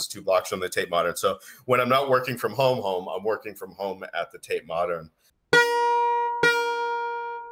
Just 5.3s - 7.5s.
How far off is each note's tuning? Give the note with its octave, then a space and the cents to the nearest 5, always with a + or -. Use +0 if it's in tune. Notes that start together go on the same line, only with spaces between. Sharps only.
A#4 +35
A#4 +20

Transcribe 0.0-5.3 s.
is two blocks from the Tate Modern so when I'm not working from home home I'm working from home at the Tate Modern